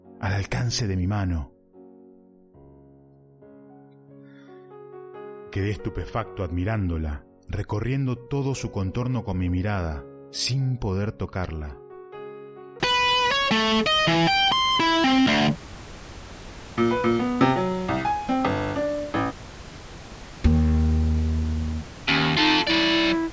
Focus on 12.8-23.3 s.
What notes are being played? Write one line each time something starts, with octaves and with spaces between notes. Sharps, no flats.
B4
C#5
A3
D#5
E3
G5
C6
E4
C4
D2
A#2
B4
A#2
B3
C3
F#3
C2
G#5
C4
G1
D4
A1
D#2
D#2 C#4
D#4 F4 A4
F#3 E4 D5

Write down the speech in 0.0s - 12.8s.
al alcance de mi mano. Quedé estupefacto admirándola, recorriendo todo su contorno con mi mirada, sin poder tocarla.